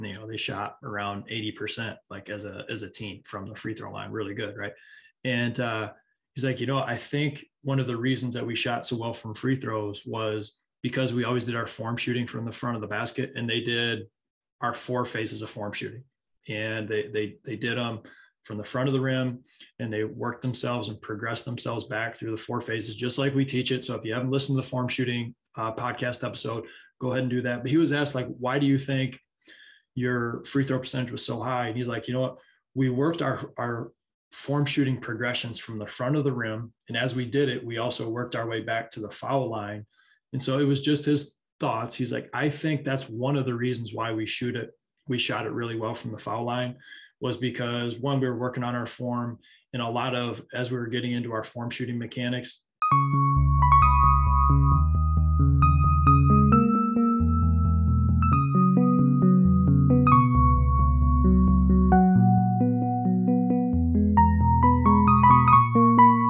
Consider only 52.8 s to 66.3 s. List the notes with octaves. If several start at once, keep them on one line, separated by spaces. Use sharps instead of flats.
D#6
C#3 C#6
C#3
C#2
C#2 B5
C#6
C#2 D#6
C#2
C#2
C#3
D#2
D#2
D#2
C#3
D#2 D#6
D#2
C#3 D#6
G#3
A#3 E6
A#3
A#3
E2
E2
E2
B2
E2
E6
C#3 D#6
F#3
B3
C#3
F#3
E2
C#3
B3
D#6
B2 C#6
C#2
C#2
C#2
C#2
F#3
C#2
F#3
F#3 F#5
A#2
A#2
B3
B3
F#3
B3
B3
E2
G#3
E2 A#5
B2
B3 B5
G#3 C#6
B2 D#6
B5
B2 C#6
D#6
A#2 C#6
A#3
A#3 B5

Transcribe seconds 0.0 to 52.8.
You know, they shot around 80%, like as a, as a team from the free throw line, really good. Right. And, uh, he's like, you know, I think one of the reasons that we shot so well from free throws was because we always did our form shooting from the front of the basket and they did our four phases of form shooting. And they they they did them from the front of the rim and they worked themselves and progressed themselves back through the four phases, just like we teach it. So if you haven't listened to the form shooting uh, podcast episode, go ahead and do that. But he was asked, like, why do you think your free throw percentage was so high? And he's like, you know what? We worked our, our form shooting progressions from the front of the rim. And as we did it, we also worked our way back to the foul line. And so it was just his thoughts. He's like, I think that's one of the reasons why we shoot it. We shot it really well from the foul line was because one, we were working on our form and a lot of, as we were getting into our form shooting mechanics,